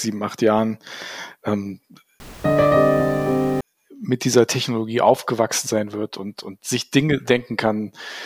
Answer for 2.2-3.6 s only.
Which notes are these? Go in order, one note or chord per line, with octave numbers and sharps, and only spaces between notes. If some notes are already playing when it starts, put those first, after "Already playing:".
D3 D#5
D5
G3 C4 D#5
D3
G3 C4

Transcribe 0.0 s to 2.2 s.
sieben, acht Jahren ähm,